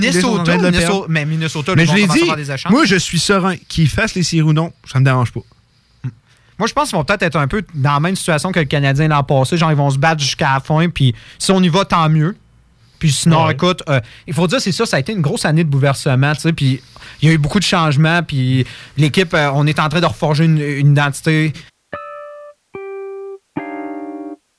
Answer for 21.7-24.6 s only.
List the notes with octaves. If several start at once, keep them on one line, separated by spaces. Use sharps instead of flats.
D5 D#6 E6
G4
D4 D#4 G4 C#5 F5